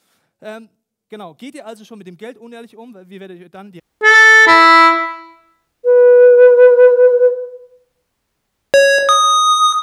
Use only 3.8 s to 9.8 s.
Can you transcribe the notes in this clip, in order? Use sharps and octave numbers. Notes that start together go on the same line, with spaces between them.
A4
E4
B4
C#5
D#6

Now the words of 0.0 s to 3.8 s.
Ähm, genau, geht ihr also schon mit dem Geld unehrlich um, wie werdet ihr dann die